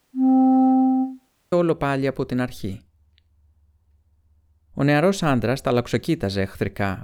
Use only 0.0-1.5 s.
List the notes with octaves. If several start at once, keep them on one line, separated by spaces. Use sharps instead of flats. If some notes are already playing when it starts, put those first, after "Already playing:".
C4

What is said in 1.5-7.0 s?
όλο πάλι από την αρχή. Ο νεαρός άντρας τα λαξοκοίταζε εχθρικά,